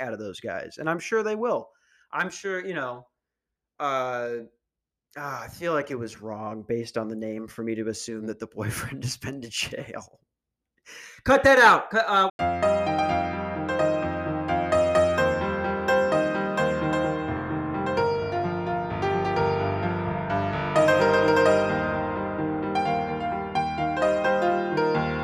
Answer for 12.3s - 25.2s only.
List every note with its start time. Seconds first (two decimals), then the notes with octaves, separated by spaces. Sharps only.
12.39 F2 F5
12.62 G3 D#5
12.86 D#3 G5
12.98 G5
13.09 F2 F5
13.33 G3
13.56 D#3
13.69 C5
13.79 D#3 D#5
14.02 F2
14.26 D#3
14.48 F2 F5
14.72 F2 D#5
14.95 F2 D#5
15.18 D#2 C5
15.41 G3
15.64 G3
15.88 G3 C5
16.11 D#3 D#5
16.34 G3
16.57 D#2 C5
16.82 D#3
16.93 C5
17.04 D#3
17.28 F1
17.50 D#3
17.74 G3
17.86 C5
17.97 G1 A#4
18.21 G1
18.32 F4
18.44 F3
18.66 G1 F4
18.90 G1
19.02 G4
19.13 F3
19.25 G4
19.36 G1 A#4
19.60 G2
19.83 F3
20.06 G1
20.30 G2
20.53 G1
20.76 D#3 D#5
20.88 C5
20.99 G3 A#4
21.13 C5
21.23 D#3
21.28 A#4
21.36 C5
21.46 G3 D#5
21.69 D#2
21.92 D#3
22.16 G3
22.38 D#3
22.63 G3
22.75 G5
22.85 D#2 F5
23.08 D#2
23.20 F5
23.32 G3
23.55 D#2 G5
23.78 D#3 F5
23.97 C5
24.01 G3 D#5
24.24 G3 C5
24.42 F4
24.48 G3
24.71 D#3
24.77 A#4
24.94 D#2